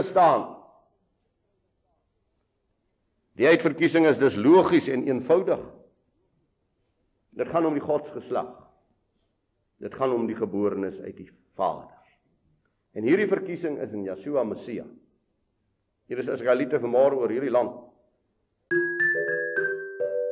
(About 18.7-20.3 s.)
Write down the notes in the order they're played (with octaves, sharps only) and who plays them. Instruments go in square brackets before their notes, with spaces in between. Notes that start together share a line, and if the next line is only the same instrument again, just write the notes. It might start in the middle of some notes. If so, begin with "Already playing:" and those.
[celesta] F4 G#6
A6
G#4 B4 D5
G#6
G4 G6
B4 D5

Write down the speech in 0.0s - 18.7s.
staan. Die uitverkiesing is dus logies en eenvoudig. Dit gaan om die godsgeslag. Dit gaan om die geborenes uit die Vader. En hierdie verkiesing is in Yeshua Messia. Hier is Israeliete vanmôre oor hierdie land